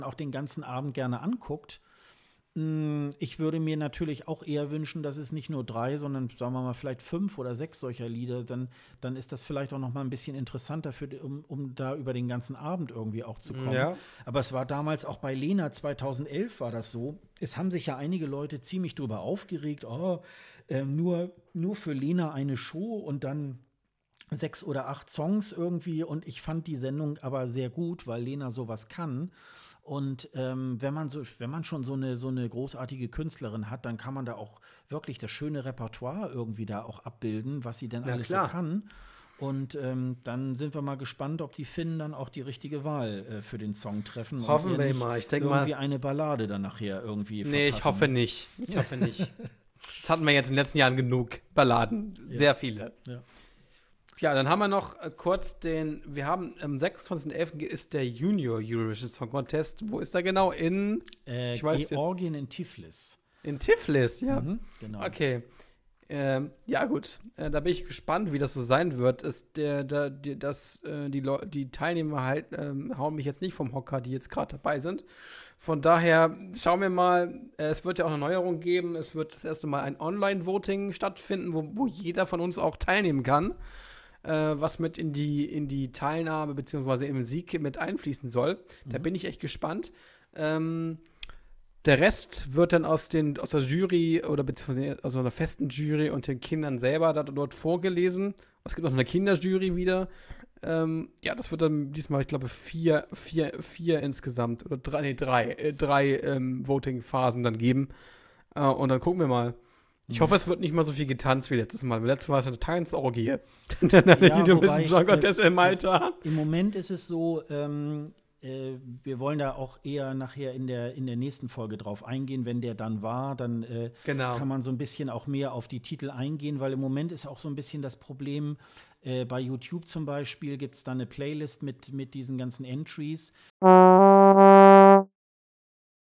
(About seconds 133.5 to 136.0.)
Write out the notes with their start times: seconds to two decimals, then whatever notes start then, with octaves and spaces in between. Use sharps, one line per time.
133.64 F#3
133.99 G3
134.34 G3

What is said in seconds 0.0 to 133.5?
auch den ganzen Abend gerne anguckt. Mm, ich würde mir natürlich auch eher wünschen, dass es nicht nur drei, sondern sagen wir mal vielleicht fünf oder sechs solcher Lieder, dann, dann ist das vielleicht auch noch mal ein bisschen interessanter, für, um, um da über den ganzen Abend irgendwie auch zu kommen. Ja. Aber es war damals auch bei Lena 2011 war das so. Es haben sich ja einige Leute ziemlich drüber aufgeregt, oh, äh, nur, nur für Lena eine Show und dann sechs oder acht Songs irgendwie. Und ich fand die Sendung aber sehr gut, weil Lena sowas kann. Und ähm, wenn man so, wenn man schon so eine so eine großartige Künstlerin hat, dann kann man da auch wirklich das schöne Repertoire irgendwie da auch abbilden, was sie denn ja, alles klar. so kann. Und ähm, dann sind wir mal gespannt, ob die Finnen dann auch die richtige Wahl äh, für den Song treffen. Hoffen wir mal. Ich denke mal. Irgendwie eine Ballade dann nachher irgendwie. Nee, verpassen. ich hoffe nicht. Ich hoffe nicht. Das hatten wir jetzt in den letzten Jahren genug Balladen. Ja. Sehr viele. Ja. Ja, dann haben wir noch äh, kurz den, wir haben am 26.11. ist der Junior Eurovision Song Contest. Wo ist er genau? In äh, ich weiß Georgien jetzt. in Tiflis. In Tiflis, ja. Mhm, genau. Okay. Ähm, ja, gut. Äh, da bin ich gespannt, wie das so sein wird. Ist der, der, der das, äh, die, die Teilnehmer halt ähm, hauen mich jetzt nicht vom Hocker, die jetzt gerade dabei sind. Von daher schauen wir mal, äh, es wird ja auch eine Neuerung geben. Es wird das erste Mal ein Online-Voting stattfinden, wo, wo jeder von uns auch teilnehmen kann, äh, was mit in die, in die Teilnahme bzw. im Sieg mit einfließen soll. Mhm. Da bin ich echt gespannt. Ähm, der Rest wird dann aus, den, aus der Jury oder beziehungsweise aus einer festen Jury und den Kindern selber dort vorgelesen. Es gibt auch eine Kinderjury wieder. Ähm, ja, das wird dann diesmal, ich glaube, vier, vier, vier insgesamt oder drei, nee, drei, äh, drei ähm, Voting-Phasen dann geben. Äh, und dann gucken wir mal. Ich mhm. hoffe, es wird nicht mal so viel getanzt wie letztes Mal. Letztes Mal war es eine Tanzorgie. dann ja, wobei, ich, äh, im Alter. Im Moment ist es so, ähm, äh, wir wollen da auch eher nachher in der, in der nächsten Folge drauf eingehen. Wenn der dann war, dann äh, genau. kann man so ein bisschen auch mehr auf die Titel eingehen, weil im Moment ist auch so ein bisschen das Problem, äh, bei YouTube zum Beispiel gibt es da eine Playlist mit, mit diesen ganzen Entries.